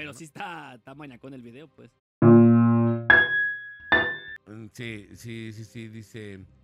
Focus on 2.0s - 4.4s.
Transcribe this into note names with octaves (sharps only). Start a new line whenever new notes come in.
A#2
G#6
A6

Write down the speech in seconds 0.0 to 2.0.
Pero ¿no? sí está, está con el video, pues.